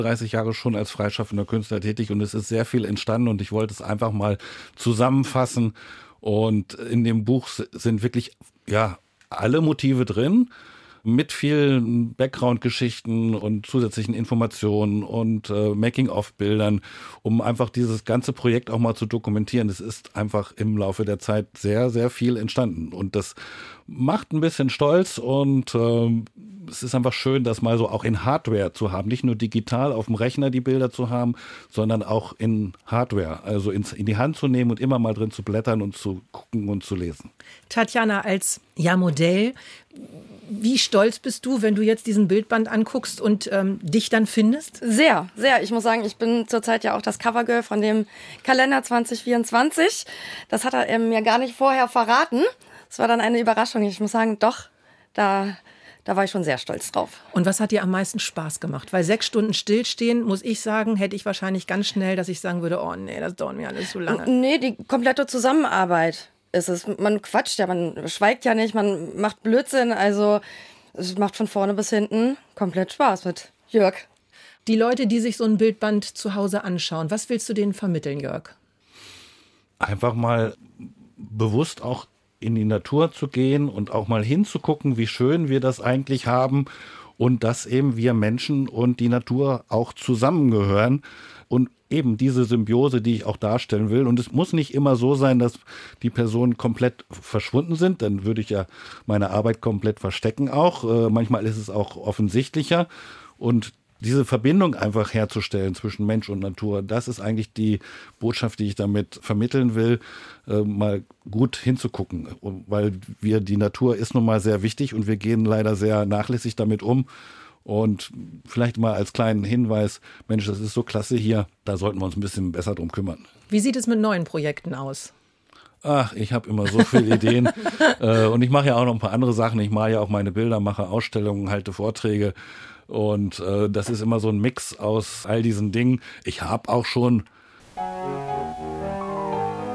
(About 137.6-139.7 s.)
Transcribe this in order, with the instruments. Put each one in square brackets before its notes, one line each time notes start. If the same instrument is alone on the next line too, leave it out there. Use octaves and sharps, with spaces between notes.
[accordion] F#3 [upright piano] F#5 G#5
[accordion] C#3
[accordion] D#2 [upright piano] F#5 G#5
[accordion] D#2
G3
[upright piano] C#6
[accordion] D#3 [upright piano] C6
[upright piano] B5
A#5
[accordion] G#2 [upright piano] G5 A5
[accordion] B3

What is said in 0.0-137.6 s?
30 Jahre schon als freischaffender Künstler tätig und es ist sehr viel entstanden und ich wollte es einfach mal zusammenfassen und in dem Buch sind wirklich ja alle Motive drin mit vielen Background-Geschichten und zusätzlichen Informationen und äh, Making-of-Bildern, um einfach dieses ganze Projekt auch mal zu dokumentieren. Es ist einfach im Laufe der Zeit sehr, sehr viel entstanden und das macht ein bisschen stolz und äh, es ist einfach schön, das mal so auch in Hardware zu haben. Nicht nur digital auf dem Rechner die Bilder zu haben, sondern auch in Hardware, also ins, in die Hand zu nehmen und immer mal drin zu blättern und zu gucken und zu lesen. Tatjana, als ja Modell, wie stolz bist du, wenn du jetzt diesen Bildband anguckst und ähm, dich dann findest? Sehr, sehr. Ich muss sagen, ich bin zurzeit ja auch das Covergirl von dem Kalender 2024. Das hat er mir gar nicht vorher verraten. Es war dann eine Überraschung. Ich muss sagen, doch, da, da war ich schon sehr stolz drauf. Und was hat dir am meisten Spaß gemacht? Weil sechs Stunden stillstehen, muss ich sagen, hätte ich wahrscheinlich ganz schnell, dass ich sagen würde, oh nee, das dauert mir alles zu lange. Nee, die komplette Zusammenarbeit ist es. Man quatscht ja, man schweigt ja nicht, man macht Blödsinn. Also es macht von vorne bis hinten komplett Spaß mit Jörg. Die Leute, die sich so ein Bildband zu Hause anschauen, was willst du denen vermitteln, Jörg? Einfach mal bewusst auch in die Natur zu gehen und auch mal hinzugucken, wie schön wir das eigentlich haben und dass eben wir Menschen und die Natur auch zusammengehören und eben diese Symbiose, die ich auch darstellen will. Und es muss nicht immer so sein, dass die Personen komplett verschwunden sind. Dann würde ich ja meine Arbeit komplett verstecken auch. Äh, manchmal ist es auch offensichtlicher. Und diese Verbindung einfach herzustellen zwischen Mensch und Natur, das ist eigentlich die Botschaft, die ich damit vermitteln will, äh, mal gut hinzugucken, weil wir die Natur ist nun mal sehr wichtig und wir gehen leider sehr nachlässig damit um. Und vielleicht mal als kleinen Hinweis, Mensch, das ist so klasse hier, da sollten wir uns ein bisschen besser drum kümmern. Wie sieht es mit neuen Projekten aus? Ach, ich habe immer so viele Ideen. äh, und ich mache ja auch noch ein paar andere Sachen. Ich mache ja auch meine Bilder, mache Ausstellungen, halte Vorträge. Und äh, das ist immer so ein Mix aus all diesen Dingen. Ich habe auch schon